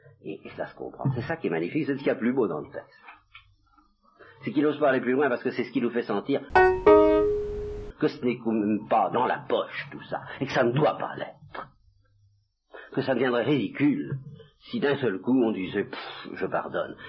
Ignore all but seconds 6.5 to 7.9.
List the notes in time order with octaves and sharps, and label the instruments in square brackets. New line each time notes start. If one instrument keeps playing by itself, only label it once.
[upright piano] F#4 [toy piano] A#5
[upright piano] D#4 [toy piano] G#4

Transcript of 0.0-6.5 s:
et, ça se comprend. C'est ça qui est magnifique, c'est ce qu'il y a plus beau dans le texte. C'est qu'il n'ose pas aller plus loin parce que c'est ce qui nous fait sentir